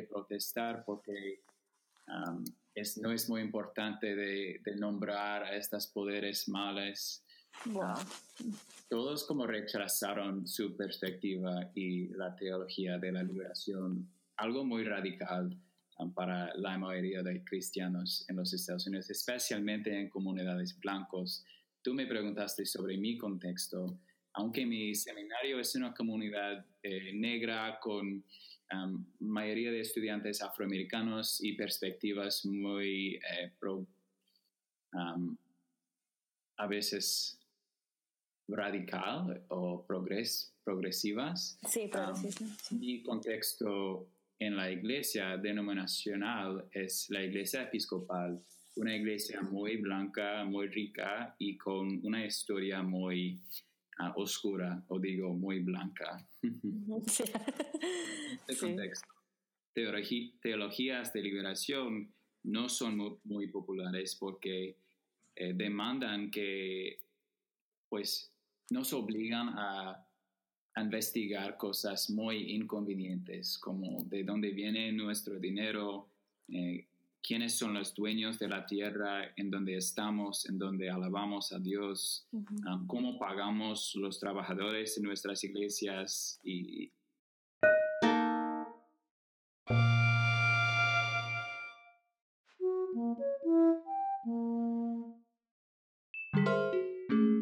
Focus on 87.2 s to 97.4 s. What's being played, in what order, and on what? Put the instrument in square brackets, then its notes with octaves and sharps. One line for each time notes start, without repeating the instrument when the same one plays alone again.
[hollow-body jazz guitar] D#5 [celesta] F#6
[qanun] A#3 D#4 A4
[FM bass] A#2 [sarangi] F5 [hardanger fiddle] D6
[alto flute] F#4
A#3
C#5
E4
G5
A#3
[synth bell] E7
D3 G3 G#3 G#4 B6
G#4 A#4 C5 E5 C6 F6
F#4
G#3 A3 C#4 G#4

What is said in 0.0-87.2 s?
protestar porque um, es, no es muy importante de, de nombrar a estos poderes males todos como rechazaron su perspectiva y la teología de la liberación, algo muy radical um, para la mayoría de cristianos en los Estados Unidos, especialmente en comunidades blancos. Tú me preguntaste sobre mi contexto. Aunque mi seminario es una comunidad eh, negra con mayoría de estudiantes afroamericanos y perspectivas muy eh, pro, a veces radical o progres, progresivas. Sí, progresivas. Mi contexto en la iglesia denominacional es la iglesia episcopal, una iglesia muy blanca, muy rica y con una historia muy ah, oscura, o digo, muy blanca. Sí. este contexto. teologías de liberación no son muy, populares porque eh, demandan que pues nos obligan a, investigar cosas muy inconvenientes, como de dónde viene nuestro dinero, eh, quiénes son los dueños de la tierra en donde estamos, en donde alabamos a Dios, um, cómo pagamos los trabajadores en nuestras iglesias y